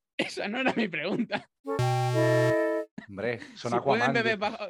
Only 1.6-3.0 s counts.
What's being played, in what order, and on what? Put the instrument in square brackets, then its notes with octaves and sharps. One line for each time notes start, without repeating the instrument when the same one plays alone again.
[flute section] C#4 A4
[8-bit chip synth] B2 [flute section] G5
[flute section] E4 A4 D#5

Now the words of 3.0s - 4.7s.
Hombre, son si pueden bebés